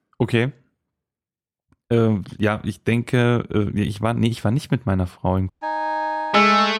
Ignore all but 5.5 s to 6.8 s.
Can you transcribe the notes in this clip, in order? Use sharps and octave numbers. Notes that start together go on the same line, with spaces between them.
D#4 G#5
G#3 A3 E6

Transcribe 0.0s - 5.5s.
Okay. Äh, ja, ich denke, äh, ich war, nee, ich war nicht mit meiner Frau im